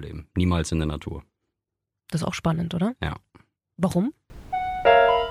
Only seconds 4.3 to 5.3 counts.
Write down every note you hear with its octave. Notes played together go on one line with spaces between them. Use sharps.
F#5
A#4 C#5 E5 F5
B5